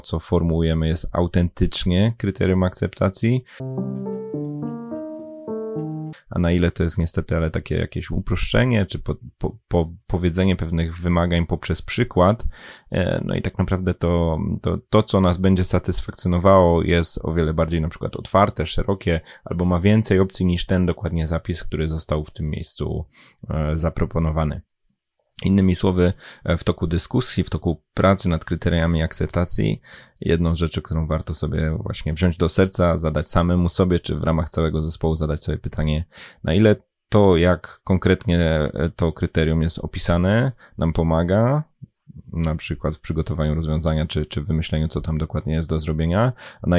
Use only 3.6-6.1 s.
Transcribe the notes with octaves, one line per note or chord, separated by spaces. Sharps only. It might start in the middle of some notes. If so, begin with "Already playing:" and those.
Already playing: C3
G3
A4
D3
A#3
D#4
D#4
A3
D#3